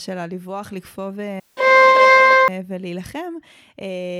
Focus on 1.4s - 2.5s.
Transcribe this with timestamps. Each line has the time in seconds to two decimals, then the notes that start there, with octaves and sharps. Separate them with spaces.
1.59 C5
1.99 C5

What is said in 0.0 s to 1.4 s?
של הלברוח, לקפוא ו...